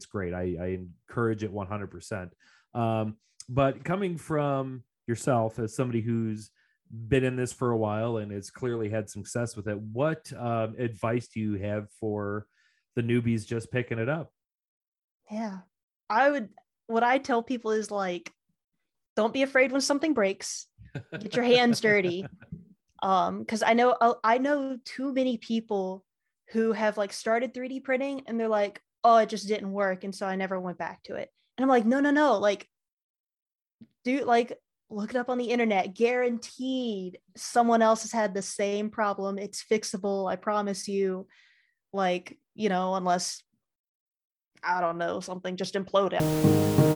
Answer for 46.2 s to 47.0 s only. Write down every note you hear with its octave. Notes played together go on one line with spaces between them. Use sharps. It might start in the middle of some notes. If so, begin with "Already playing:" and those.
Already playing: D#3
G#2 D#3
D#3